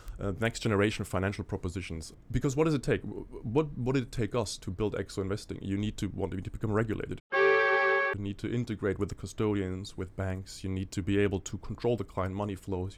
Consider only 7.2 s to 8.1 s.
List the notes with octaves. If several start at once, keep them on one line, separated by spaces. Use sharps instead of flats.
G4 A4 C#5